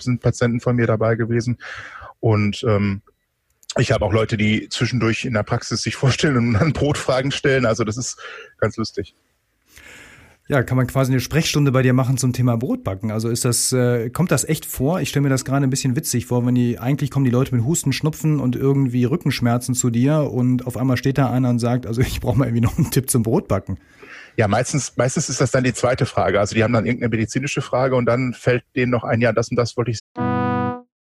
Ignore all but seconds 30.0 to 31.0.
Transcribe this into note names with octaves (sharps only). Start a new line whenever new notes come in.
G2 B2 B3 E4